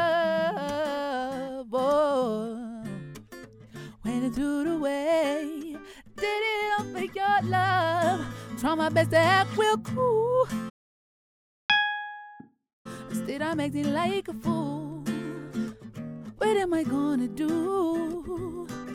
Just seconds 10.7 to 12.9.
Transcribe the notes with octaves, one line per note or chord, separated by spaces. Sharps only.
G#5